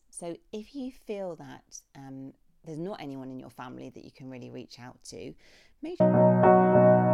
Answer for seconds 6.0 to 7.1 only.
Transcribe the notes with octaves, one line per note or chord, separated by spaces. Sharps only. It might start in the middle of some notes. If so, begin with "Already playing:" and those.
Already playing: B2 F#3 D#4
B2 F#3
B2 F#3 F#4
B2 F#3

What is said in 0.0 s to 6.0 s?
So if you feel that um, there's not anyone in your family that you can really reach out to, make